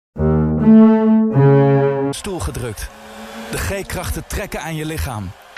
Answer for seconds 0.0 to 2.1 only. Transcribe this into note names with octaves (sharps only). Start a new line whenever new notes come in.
D#2
A3
C#3